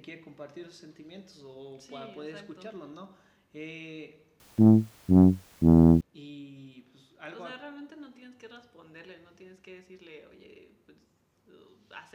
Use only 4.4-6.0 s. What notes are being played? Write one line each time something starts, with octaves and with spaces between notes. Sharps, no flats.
A2
F#2
E2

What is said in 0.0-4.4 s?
quiere compartir sus sentimientos o Sí, para poder exacto. escucharlo, ¿no? Eh,